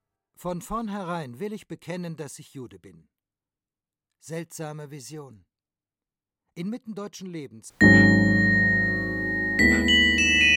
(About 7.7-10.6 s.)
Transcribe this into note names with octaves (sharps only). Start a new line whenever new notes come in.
G#1 G#2 F#3 C#4 A#6
D#2 D#3 G#3 B3 E4 B6
F#7
E7
D#7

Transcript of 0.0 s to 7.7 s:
Von vornherein will ich bekennen, dass ich Jude bin. Seltsame Vision inmitten deutschen Lebens